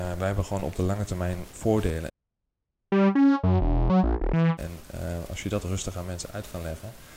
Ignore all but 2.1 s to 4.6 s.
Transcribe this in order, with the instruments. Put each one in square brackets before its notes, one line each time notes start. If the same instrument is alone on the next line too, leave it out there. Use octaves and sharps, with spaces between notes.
[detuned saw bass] G3
C#4
F#2
E1
F#3
A#1
D#1
E3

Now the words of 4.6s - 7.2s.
En als je dat rustig aan mensen uit kan leggen,